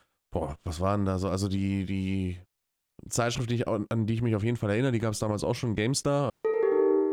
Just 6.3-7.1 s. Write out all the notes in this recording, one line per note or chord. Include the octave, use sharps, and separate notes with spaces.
A4
A#4
G4
D#4